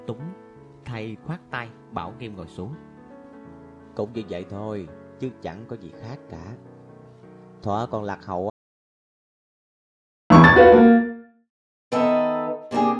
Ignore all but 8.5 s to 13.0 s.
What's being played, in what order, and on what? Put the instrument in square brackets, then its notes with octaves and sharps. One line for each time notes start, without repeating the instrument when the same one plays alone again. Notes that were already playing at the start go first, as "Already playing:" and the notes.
[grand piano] E2 C#6
A6
F4 F#4 B4
A#3
[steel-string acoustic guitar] D#3 B3 A4 D#5 E5 A#5
C3 A#3 D4 G4 G#4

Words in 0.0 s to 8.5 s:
túng. Thầy khoát tay bảo nghiêm ngồi xuống. Cũng như vậy thôi, Chứ chẳng có gì khác cả. Thỏa còn lạc hậu